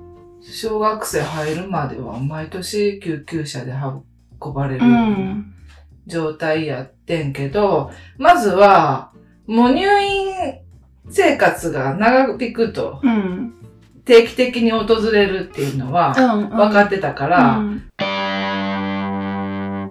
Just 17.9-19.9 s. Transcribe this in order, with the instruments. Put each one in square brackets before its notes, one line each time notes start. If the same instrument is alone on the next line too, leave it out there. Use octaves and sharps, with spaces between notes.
[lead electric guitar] G2 D5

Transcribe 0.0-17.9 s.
小学生入るまでは毎年救急車で運ばれるうん。状態やってんけど、まずは、もう入院生活が長引くと、うん。定期的に訪れるっていうのはうん。分かってたから、うん。